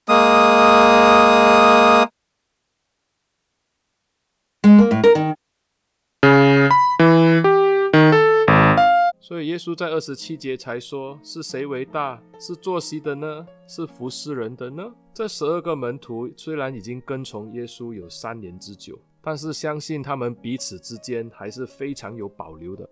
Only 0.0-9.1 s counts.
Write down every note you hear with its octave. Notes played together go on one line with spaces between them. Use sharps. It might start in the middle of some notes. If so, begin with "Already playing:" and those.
G#3 A#3 D#6
G#3
A#3
A2
A#4
D#3
C#3
B5
E3
G4
D#3
A4
G#1
F5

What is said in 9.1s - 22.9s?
所以耶稣在二十七节才说：“是谁为大？是坐席的呢？是服侍人的呢？”这十二个门徒虽然已经跟从耶稣有三年之久，但是相信他们彼此之间还是非常有保留的。